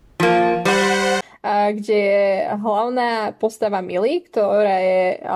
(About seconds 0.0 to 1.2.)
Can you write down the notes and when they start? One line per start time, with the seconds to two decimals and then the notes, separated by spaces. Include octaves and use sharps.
0.20 F3 A#3
0.65 G3 C5 F#5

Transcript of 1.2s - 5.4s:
kde je hlavná postava Milly, ktorá je